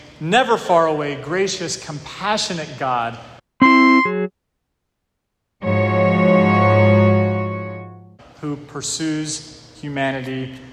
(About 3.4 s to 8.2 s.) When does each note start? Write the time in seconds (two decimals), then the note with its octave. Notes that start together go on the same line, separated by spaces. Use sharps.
3.62 C4 E4 C6
4.05 F#3 G#4
5.64 G#2 F3 F#4 C#5